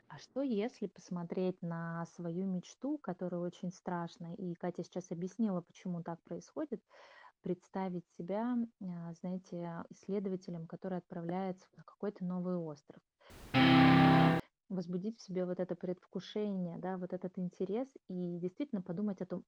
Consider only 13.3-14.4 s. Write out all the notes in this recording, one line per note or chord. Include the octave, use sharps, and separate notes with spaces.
C3 E3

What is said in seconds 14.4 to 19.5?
возбудить в себе вот это предвкушение, да, вот этот интерес и действительно подумать о том,